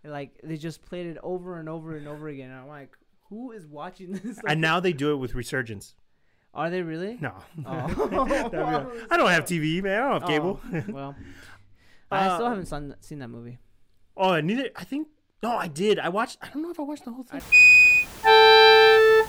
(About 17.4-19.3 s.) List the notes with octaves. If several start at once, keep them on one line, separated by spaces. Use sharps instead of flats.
D#7
A4 G5 A5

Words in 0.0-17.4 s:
Like they just played it over and over and over again. And I'm like, who is watching this? And now they do it with Resurgence. Are they really? No, Oh. Like- I don't have TV, man. I don't have cable. Oh, well, I still Uh, haven't seen, seen that movie. Oh, I neither. I think. No, I did. I watched. I don't know if I watched the whole I thing.